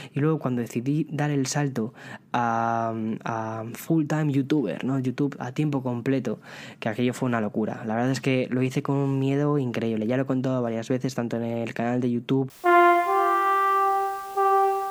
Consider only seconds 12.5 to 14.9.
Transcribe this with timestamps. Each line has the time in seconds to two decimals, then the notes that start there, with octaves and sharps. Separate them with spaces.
12.65 F4
13.08 G4
14.36 G4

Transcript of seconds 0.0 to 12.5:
Y luego, cuando decidí dar el salto a, a full time YouTuber, ¿no? YouTube a tiempo completo, que aquello fue una locura. La verdad es que lo hice con un miedo increíble. Ya lo he contado varias veces, tanto en el canal de YouTube,